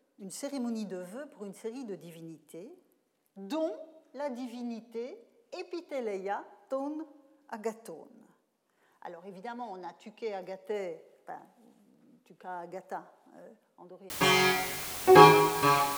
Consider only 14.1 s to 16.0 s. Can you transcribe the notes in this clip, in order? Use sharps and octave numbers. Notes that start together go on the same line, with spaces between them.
C#3 F#3
F#4
D#3 G#4
C#3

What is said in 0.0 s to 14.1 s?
une cérémonie de vœux pour une série de divinités, dont la divinité Epiteleia ton agatone. Alors évidemment, on a Tuké Agaté, enfin, Tuka Agata euh,